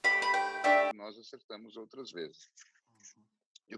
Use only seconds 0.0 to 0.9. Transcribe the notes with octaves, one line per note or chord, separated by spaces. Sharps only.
A3 G4 B5
B5
G5
A3 D4 G4 E5